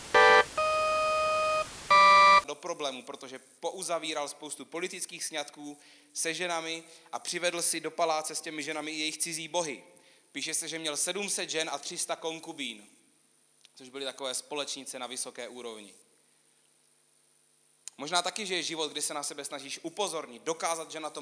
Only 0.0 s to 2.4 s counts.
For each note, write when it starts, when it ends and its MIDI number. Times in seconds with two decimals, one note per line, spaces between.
0.15 0.41 69
0.15 0.41 71
0.15 0.41 74
0.15 0.41 79
0.58 1.62 75
1.91 2.38 74
1.91 2.38 83
1.91 2.38 86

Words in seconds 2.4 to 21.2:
do problému, protože pouzavíral spoustu politických sňatků se ženami a přivedl si do paláce s těmi ženami i jejich cizí bohy. Píše se, že měl 700 žen a 300 konkubín, což byly takové společnice na vysoké úrovni. Možná taky, že je život, kdy se na sebe snažíš upozornit, dokázat, že na to